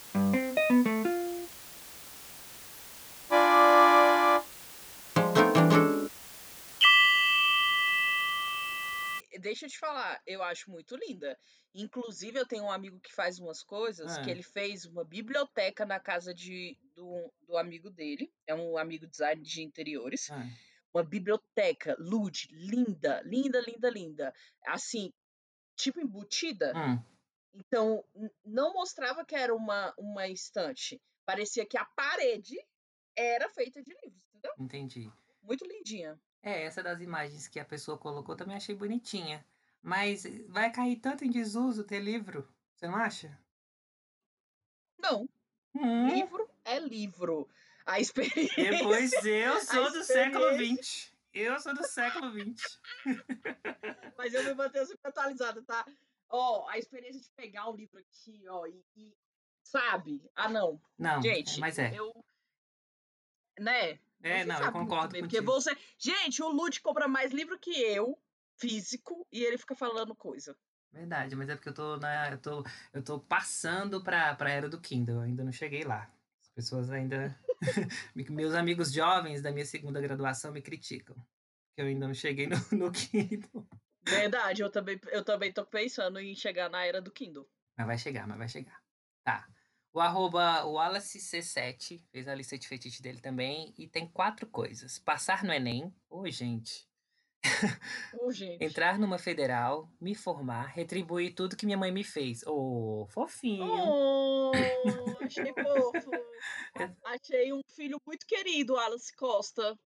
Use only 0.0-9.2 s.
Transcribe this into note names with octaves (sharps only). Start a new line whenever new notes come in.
G2
C4
D#5
B3
A3
F4
D4 F4 D5 G#5 B5 D6
F3 G3 G#3
A3 B3 C4 D#4 F4 A#4
E3 G3 D4
G#3 C#4 D4 F#4 A4
D6 B6 E7 F#7 G7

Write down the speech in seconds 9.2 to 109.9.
Deixa eu te falar, eu acho muito linda. Inclusive, eu tenho um amigo que faz umas coisas, ah. que ele fez uma biblioteca na casa de, do, do amigo dele. É um amigo design de interiores. Ah. Uma biblioteca, Lud, linda, linda, linda, linda. Assim, tipo embutida. Hum. Então, não mostrava que era uma, uma estante. Parecia que a parede era feita de livros, entendeu? Entendi. Muito lindinha. É, essa das imagens que a pessoa colocou também achei bonitinha. Mas vai cair tanto em desuso ter livro, você não acha? Não. Hum. Livro é livro. A experiência. Depois eu sou do século XX. Eu sou do século XX. Mas eu me mantenho sempre atualizada, tá? Ó, a experiência de pegar o livro aqui, ó, e, e sabe? Ah, não. Não, gente, mas é. Eu, né? É, não, eu concordo bem, Porque você... Gente, o Lute compra mais livro que eu, físico, e ele fica falando coisa. Verdade, mas é porque eu tô, na, eu tô, eu tô passando pra, pra era do Kindle, eu ainda não cheguei lá. As pessoas ainda... Meus amigos jovens da minha segunda graduação me criticam. Que eu ainda não cheguei no, no Kindle. Verdade, eu também, eu também tô pensando em chegar na era do Kindle. Mas vai chegar, mas vai chegar. Tá. O arroba Wallace C7 fez a lista de fetiche dele também. E tem quatro coisas. Passar no Enem. Ô, oh, gente. Oh, gente. Entrar numa federal, me formar, retribuir tudo que minha mãe me fez. Ô, oh, fofinho. Oh, achei fofo. achei um filho muito querido, Wallace Costa.